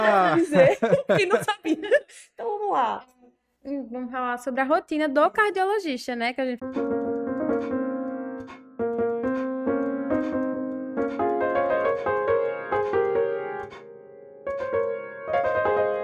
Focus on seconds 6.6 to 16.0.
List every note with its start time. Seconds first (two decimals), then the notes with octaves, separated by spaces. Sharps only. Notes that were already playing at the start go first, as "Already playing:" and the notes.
6.61 C4
6.76 A#3 C#4
6.90 A#3
7.05 A#3
7.27 C4
7.40 D#4
7.49 A#3 C#4
7.71 C4
8.79 A#3
8.98 A#3
9.23 C4
9.66 A#3 C#4
10.10 C4 D#4
10.32 C4 D#4
10.54 C4
10.97 A#3 C#4
11.19 F4 G#4
11.41 C5 D#5
11.55 C#5 F5
11.70 C5 D#5
11.84 A#4 C#5
12.06 G#4 C5
12.28 A#4 C#5
12.71 G#4 C5
12.93 G4 A#4
13.15 A#4 C#5
14.47 C#5
14.60 C5
14.73 A#4 C#5
15.28 D#5
15.33 C#5 F5
15.44 C5 D#5
15.55 C5 D#5
15.65 G#4 C5
15.77 C5 D#5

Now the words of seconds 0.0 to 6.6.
Ah. fosse dizer, que não sabia. Então vamos lá. Hum, Vamos falar sobre a rotina do cardiologista, né? Que a gente